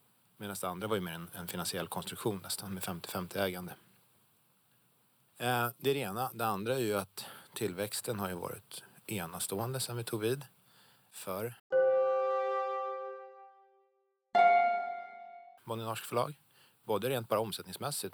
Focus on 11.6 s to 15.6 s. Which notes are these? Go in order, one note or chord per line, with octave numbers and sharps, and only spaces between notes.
G4 C5
F5 F#5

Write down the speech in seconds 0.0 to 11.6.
Medan det andra var ju mer en, en finansiell konstruktion nästan med 50-50 ägande. Eh, det är det ena. Det andra är ju att tillväxten har ju varit enastående sedan vi tog vid för